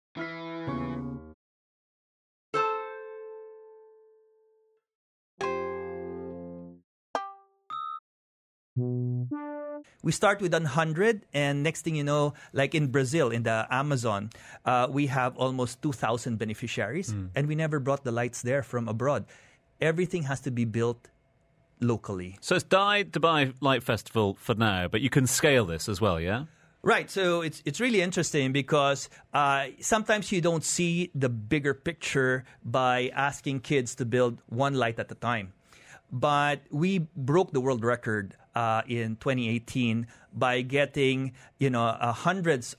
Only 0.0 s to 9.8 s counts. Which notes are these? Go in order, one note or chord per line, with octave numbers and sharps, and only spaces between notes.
E3 E4 F6 B6
D#2 C#3 B3 C#6
A4 C5 A5
F2 F3 G4 C5 G#5
G4
D#6 E6
B2
D4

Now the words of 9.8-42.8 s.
We start with 100, and next thing you know, like in Brazil, in the Amazon, uh, we have almost 2,000 beneficiaries, and we never brought the lights there from abroad. Everything has to be built locally. So it's Dai Dubai Light Festival for now, but you can scale this as well, yeah? Right. So it's it's really interesting because uh, sometimes you don't see the bigger picture by asking kids to build one light at a time. But we broke the world record uh, in 2018 by getting you know uh, hundreds